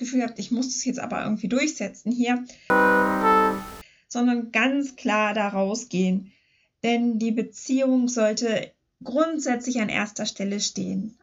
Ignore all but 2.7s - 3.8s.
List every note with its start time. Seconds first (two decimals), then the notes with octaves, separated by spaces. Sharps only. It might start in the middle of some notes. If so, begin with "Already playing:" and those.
Already playing: G3 C4 D#4 B4
3.23 A4